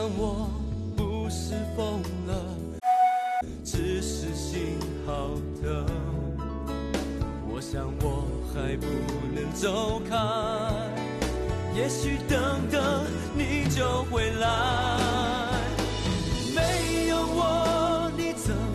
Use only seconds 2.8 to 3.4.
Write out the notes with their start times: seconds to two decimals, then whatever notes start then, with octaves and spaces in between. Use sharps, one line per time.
2.84 F#5